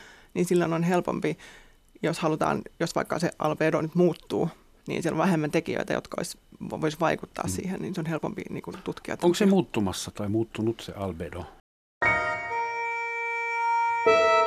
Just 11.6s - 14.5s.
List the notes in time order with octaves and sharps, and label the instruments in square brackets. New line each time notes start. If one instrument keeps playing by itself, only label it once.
[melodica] D#5 F5 A#5 [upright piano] A#6 C#7
[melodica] A#4
[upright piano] A4 [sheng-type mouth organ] E5